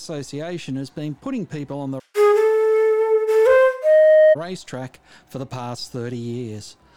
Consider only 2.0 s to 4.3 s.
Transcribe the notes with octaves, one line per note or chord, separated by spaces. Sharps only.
G#4
A4
A4
C5
D#5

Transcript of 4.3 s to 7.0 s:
racetrack for the past 30 years.